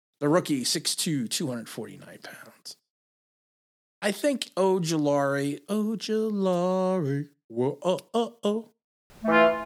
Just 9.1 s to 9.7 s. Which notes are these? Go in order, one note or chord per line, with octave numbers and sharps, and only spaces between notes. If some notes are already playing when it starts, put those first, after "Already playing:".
E3 A3 F4